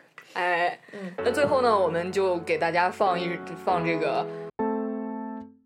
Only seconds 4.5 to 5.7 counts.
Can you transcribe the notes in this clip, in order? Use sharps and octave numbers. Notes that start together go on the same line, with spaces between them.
A3 C4 A4 A5